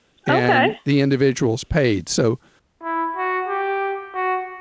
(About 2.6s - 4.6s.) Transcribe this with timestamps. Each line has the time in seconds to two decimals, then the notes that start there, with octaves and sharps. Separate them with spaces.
2.83 E4
3.16 F#4
3.48 G4
4.14 F#4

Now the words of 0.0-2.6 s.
and Okay. the individual's paid. So